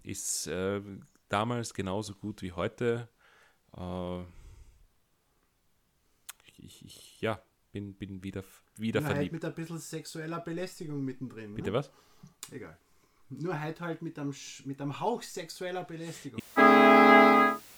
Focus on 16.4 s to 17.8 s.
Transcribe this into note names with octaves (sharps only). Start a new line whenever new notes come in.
D3 A3 C4 E4 G#4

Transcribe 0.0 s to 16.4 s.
ist äh, damals genauso gut wie heute. Äh, ich, ich, ja, bin, bin wieder, wieder Nur verliebt. Halt mit ein bisschen sexueller Belästigung mittendrin. Bitte ne? was? Egal. Nur halt halt mit einem, mit einem Hauch sexueller Belästigung.